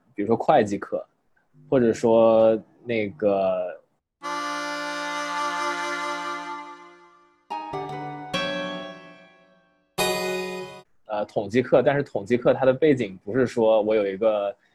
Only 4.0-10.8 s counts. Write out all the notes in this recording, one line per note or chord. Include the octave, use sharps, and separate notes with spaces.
F3 D4
D#4 G#5 A#5
D3 G4 D5 F#5
D3 B4 F#5
F3 F#3 B3 D4 C#5 E5 G5
F#3 G#4 B4 D#5